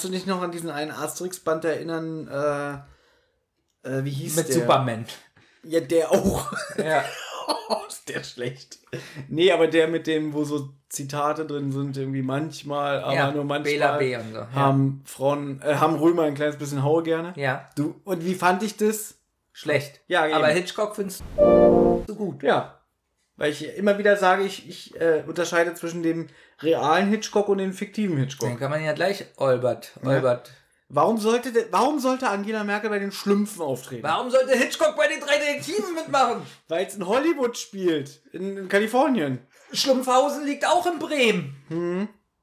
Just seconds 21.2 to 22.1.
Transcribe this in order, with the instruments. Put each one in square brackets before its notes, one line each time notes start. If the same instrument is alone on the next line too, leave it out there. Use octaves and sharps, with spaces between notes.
[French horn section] G2 F3 A#3 D5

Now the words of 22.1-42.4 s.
du gut. Ja. Weil ich immer wieder sage, ich, ich äh, unterscheide zwischen dem realen Hitchcock und dem fiktiven Hitchcock. Dann kann man ja gleich Albert, Albert. Warum sollte, warum sollte Angela Merkel bei den Schlümpfen auftreten? Warum sollte Hitchcock bei den drei Detektiven mitmachen? Weil es in Hollywood spielt. In, in Kalifornien. Schlumpfhausen liegt auch in Bremen.